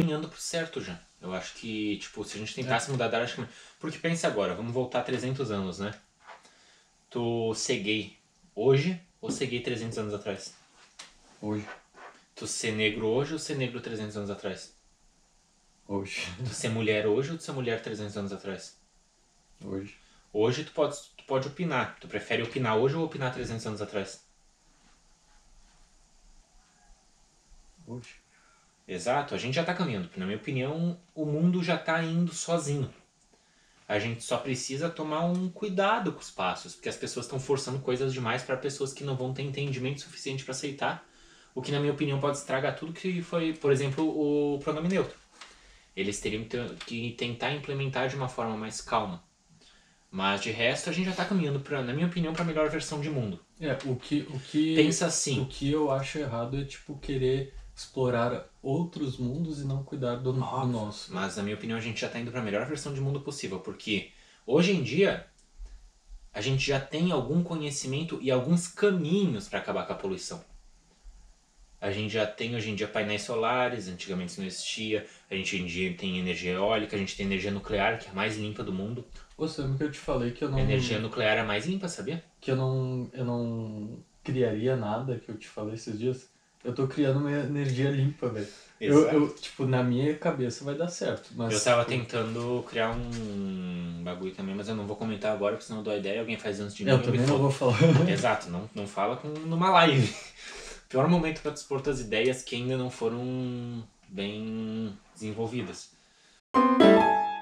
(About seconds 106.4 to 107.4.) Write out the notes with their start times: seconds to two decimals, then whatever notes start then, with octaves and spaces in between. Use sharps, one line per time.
106.54 B3 C4 C6
106.80 G3 A3 E4
106.96 G#5 A5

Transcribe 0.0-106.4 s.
caminhando pro certo já. Eu acho que, tipo, se a gente tentasse mudar da área, acho que... Porque pensa agora, vamos voltar 300 anos, né? Tu ser gay hoje ou ser gay 300 anos atrás? Hoje. Tu ser negro hoje ou ser negro 300 anos atrás? Hoje. Tu ser mulher hoje ou tu ser mulher 300 anos atrás? Hoje. Hoje tu pode, tu pode opinar. Tu prefere opinar hoje ou opinar 300 anos atrás? Hoje. Exato, a gente já tá caminhando. Na minha opinião, o mundo já tá indo sozinho. A gente só precisa tomar um cuidado com os passos, porque as pessoas estão forçando coisas demais para pessoas que não vão ter entendimento suficiente para aceitar, o que na minha opinião pode estragar tudo que foi, por exemplo, o pronome neutro. Eles teriam que tentar implementar de uma forma mais calma. Mas de resto, a gente já tá caminhando para, na minha opinião, para a melhor versão de mundo. É, o que, o que... Pensa O assim, que eu acho errado é, tipo, querer explorar outros mundos e não cuidar do, do Óbvio. nosso. Mas na minha opinião a gente já está indo para a melhor versão de mundo possível, porque hoje em dia a gente já tem algum conhecimento e alguns caminhos para acabar com a poluição. A gente já tem hoje em dia painéis solares, antigamente isso não existia. A gente hoje em dia tem energia eólica, a gente tem energia nuclear, que é a mais limpa do mundo. Você lembra que eu te falei que eu não... A energia nuclear é a mais limpa, sabia? Que eu não, eu não criaria nada, que eu te falei esses dias. Eu tô criando uma energia limpa, velho. Eu, eu, tipo, na minha cabeça vai dar certo, mas... Eu tava tipo, tentando criar um bagulho também, mas eu não vou comentar agora, porque senão eu dou a ideia e alguém faz antes de mim. Eu também não vou falar. Exato, não, não fala com, numa live. Pior momento para dispor tuas ideias que ainda não foram bem desenvolvidas.